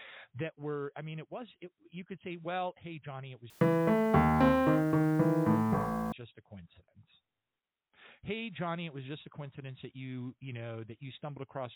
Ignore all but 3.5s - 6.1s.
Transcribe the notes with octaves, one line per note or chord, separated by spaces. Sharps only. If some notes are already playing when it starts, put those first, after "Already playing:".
E3
A3
D#2
C4
D#3
D#3
E3
A2
A1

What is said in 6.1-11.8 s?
just a coincidence hey Johnny, it was just a coincidence that you you know that you stumbled across